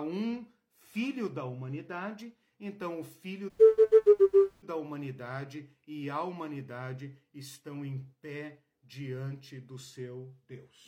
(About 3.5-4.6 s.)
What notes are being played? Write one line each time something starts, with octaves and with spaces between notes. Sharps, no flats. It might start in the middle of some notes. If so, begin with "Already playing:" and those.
A4
A4
A4
G#4
G4
G4